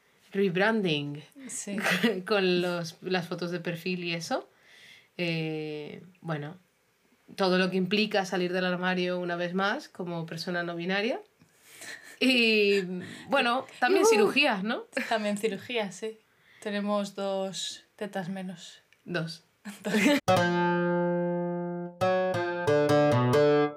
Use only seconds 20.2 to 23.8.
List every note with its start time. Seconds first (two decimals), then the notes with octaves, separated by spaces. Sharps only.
20.28 F#3
20.36 F3
22.01 F#3
22.34 F3
22.67 D3
22.89 D3
23.12 B2
23.33 D3